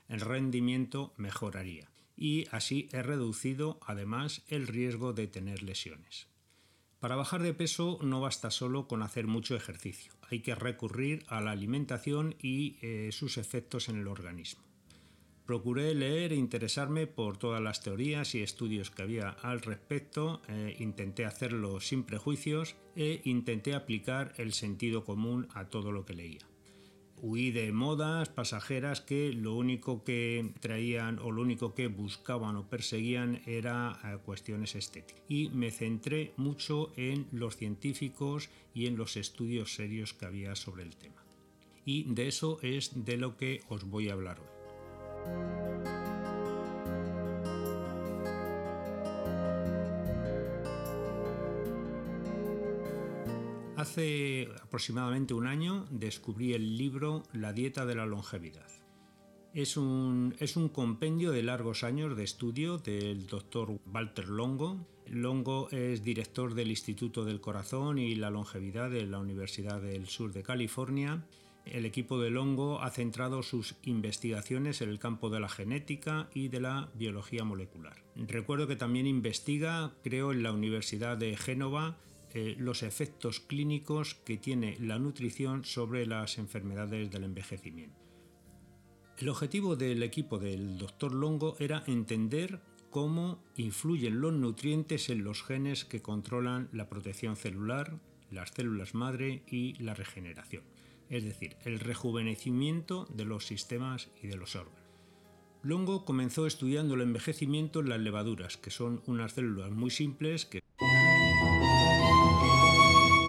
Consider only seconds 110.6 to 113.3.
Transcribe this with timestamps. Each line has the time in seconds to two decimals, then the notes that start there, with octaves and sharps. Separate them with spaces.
110.81 C3 B5
111.01 E3
111.21 E2
111.41 E2
111.61 C3 A#5
111.81 E3
112.01 E2 C6
112.21 E2
112.41 C3 C#6
112.61 E3
112.81 E2
113.01 E2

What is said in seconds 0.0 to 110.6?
el rendimiento mejoraría. Y así he reducido además el riesgo de tener lesiones. Para bajar de peso no basta solo con hacer mucho ejercicio, hay que recurrir a la alimentación y eh, sus efectos en el organismo. Procuré leer e interesarme por todas las teorías y estudios que había al respecto, eh, intenté hacerlo sin prejuicios e intenté aplicar el sentido común a todo lo que leía huí de modas pasajeras que lo único que traían o lo único que buscaban o perseguían era eh, cuestiones estéticas. Y me centré mucho en los científicos y en los estudios serios que había sobre el tema. Y de eso es de lo que os voy a hablar hoy. Hace aproximadamente un año descubrí el libro La dieta de la longevidad. Es un, es un, compendio de largos años de estudio del doctor Walter Longo. Longo es director del Instituto del Corazón y la Longevidad de la Universidad del Sur de California. El equipo de Longo ha centrado sus investigaciones en el campo de la genética y de la biología molecular. Recuerdo que también investiga, creo, en la Universidad de Génova eh, los efectos clínicos que tiene la nutrición sobre las enfermedades del envejecimiento. El objetivo del equipo del Dr. Longo era entender cómo influyen los nutrientes en los genes que controlan la protección celular, las células madre y la regeneración, es decir, el rejuvenecimiento de los sistemas y de los órganos. Longo comenzó estudiando el envejecimiento en las levaduras, que son unas células muy simples, que